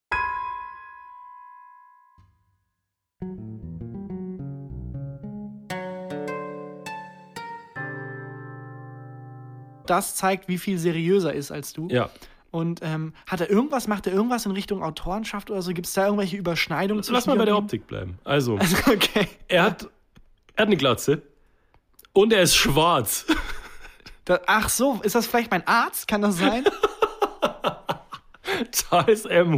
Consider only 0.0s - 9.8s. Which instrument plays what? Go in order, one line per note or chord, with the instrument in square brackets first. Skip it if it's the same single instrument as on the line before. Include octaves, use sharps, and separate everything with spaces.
[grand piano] B5 C6 G#6 D#7
[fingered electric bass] F#3
A2
E2
A#2
G3
F#3
C#3
B1
C#3
G#3
[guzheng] F#3
D3
C5
A5
A#4
[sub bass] B2 [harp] D3 [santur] G3 C4 [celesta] A6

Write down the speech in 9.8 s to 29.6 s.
das zeigt, wie viel seriöser er ist als du. Ja. Und ähm, hat er irgendwas, macht er irgendwas in Richtung Autorenschaft oder so? Gibt es da irgendwelche Überschneidungen Lass mal bei der? Optik bleiben. Also, Okay. er hat, er hat eine Glatze und er ist schwarz. Da, ach so, ist das vielleicht mein Arzt? Kann das sein? Charles M.